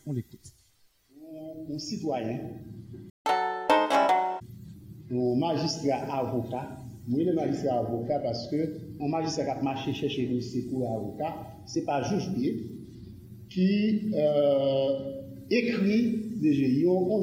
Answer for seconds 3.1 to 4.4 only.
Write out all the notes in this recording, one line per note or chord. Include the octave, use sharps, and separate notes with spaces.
F#3 A4
G#3 D#4 A4 C5
G3 G#3 C#4 E4
F#3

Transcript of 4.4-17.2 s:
mon magistrat avocat, moi le magistrat avocat parce que un magistrat qui a marché chercher des secours avocat, ce n'est pas juge qui euh, écrit déjà, il y a un